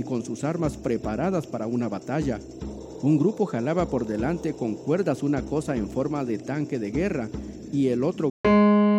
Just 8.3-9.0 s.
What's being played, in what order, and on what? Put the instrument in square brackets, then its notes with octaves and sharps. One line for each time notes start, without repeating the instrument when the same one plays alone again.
[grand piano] G#3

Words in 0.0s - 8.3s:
con sus armas preparadas para una batalla. Un grupo jalaba por delante con cuerdas una cosa en forma de tanque de guerra y el otro